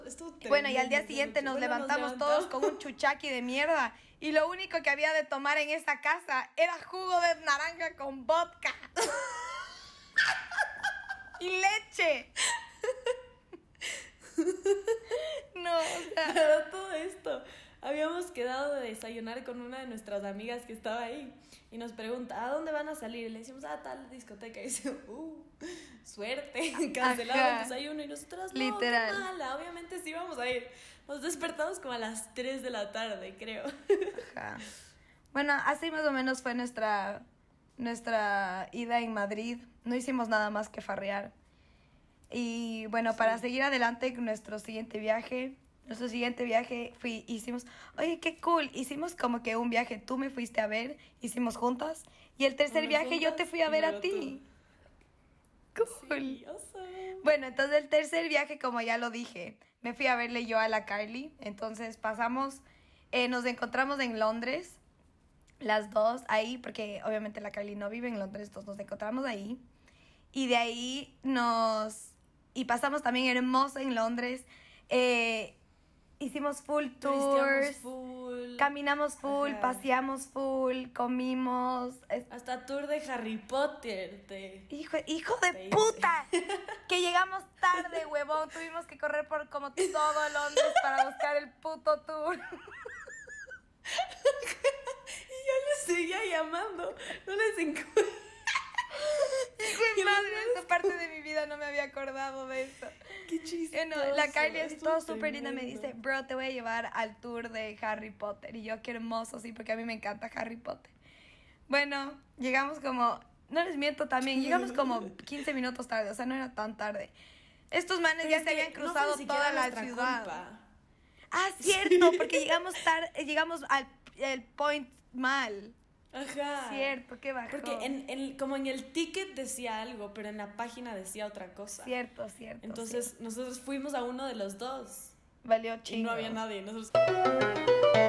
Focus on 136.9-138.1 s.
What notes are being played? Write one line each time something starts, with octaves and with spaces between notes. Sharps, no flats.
E5
F#4
C4
G#3
D#4
B4
D5
A3